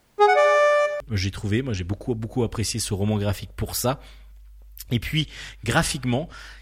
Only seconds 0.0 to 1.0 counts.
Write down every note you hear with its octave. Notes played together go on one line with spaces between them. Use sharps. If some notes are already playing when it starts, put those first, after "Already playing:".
G#4
F#5
D5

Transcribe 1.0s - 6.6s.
J'ai trouvé, moi j'ai beaucoup beaucoup apprécié ce roman graphique pour ça. Et puis graphiquement,